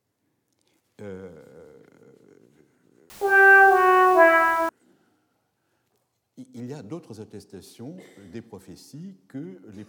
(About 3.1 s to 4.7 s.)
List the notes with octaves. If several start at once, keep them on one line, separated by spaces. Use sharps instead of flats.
G4
F#4
E4